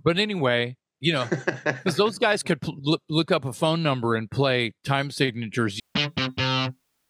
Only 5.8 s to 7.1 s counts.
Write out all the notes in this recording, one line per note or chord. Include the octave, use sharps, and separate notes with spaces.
D3
C3
C3